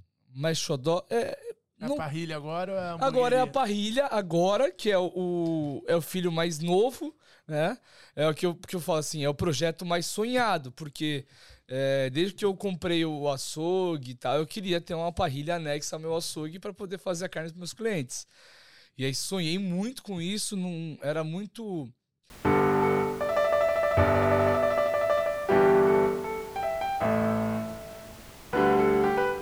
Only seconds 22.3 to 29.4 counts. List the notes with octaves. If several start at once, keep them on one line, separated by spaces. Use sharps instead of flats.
G1 G2 D3 G3 A4
A4
D5
E5
D5
E5
D5
E5
D5
E5
D5
E5
G1 G2 G3 D5
E5
D5
E5
D5
E5
D5
E5
D5
E5
D5
E5
D5
E5
D5
E5
D5
G1 G2 E3 G3 G4
A4
A4
G5
E5
G5
A1 A2 A3 E5
D2 D3 G3 B4
A4
G4
B4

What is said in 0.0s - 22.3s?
Mais xodó? É, é não... a parrilha agora é a Agora é a parrilha, agora, que é o, o, é o filho mais novo, né? É o que eu, que eu falo assim, é o projeto mais sonhado, porque é, desde que eu comprei o açougue e tal, eu queria ter uma parrilha anexa ao meu açougue para poder fazer a carne dos meus clientes. E aí sonhei muito com isso, não, era muito